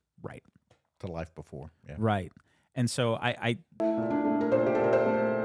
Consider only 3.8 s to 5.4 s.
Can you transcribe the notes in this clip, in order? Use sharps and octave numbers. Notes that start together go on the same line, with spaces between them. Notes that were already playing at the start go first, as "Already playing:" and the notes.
Already playing: A3 E4
A#2
D4
A3
A#4
A#2 C5
G4
A4
A#2 A#4
C5
A3